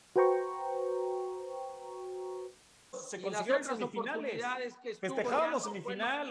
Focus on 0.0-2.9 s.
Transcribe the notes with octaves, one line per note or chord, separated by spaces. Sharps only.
F#4 B4 C5 G5 A#5 C#6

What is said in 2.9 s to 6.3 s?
se consiguió en semifinales. Festejábamos semifinal,